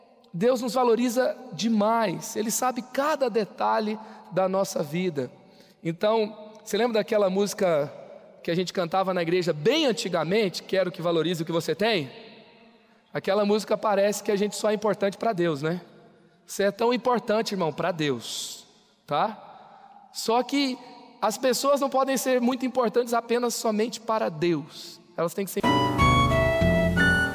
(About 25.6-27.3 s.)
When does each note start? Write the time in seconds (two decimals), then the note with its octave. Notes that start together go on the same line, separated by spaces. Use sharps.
25.63 B1 G2 B5
25.98 F1 D2 B2 C#6
26.30 E5
26.61 E1 F2
26.96 D#1 F#6 A6